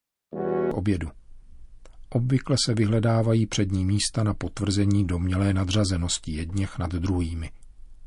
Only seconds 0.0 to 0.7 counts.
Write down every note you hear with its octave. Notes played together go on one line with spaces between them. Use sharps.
E2 B2 G3 C#4 F#4